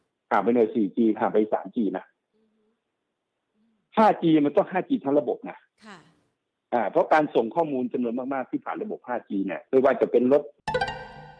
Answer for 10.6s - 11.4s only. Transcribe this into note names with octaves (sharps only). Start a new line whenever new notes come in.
A5
B4
G5
A#5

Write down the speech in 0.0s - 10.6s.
ห่างไปหน่อย 4G ห่างไป 3G นะ 5G มันต้อง 5G ทั้งระบบนะค่ะ อ่าเพราะการส่งข้อมูลจำนวนมากๆที่ผ่านระบบ 5G เนี่ยไม่ว่าจะเป็นรถ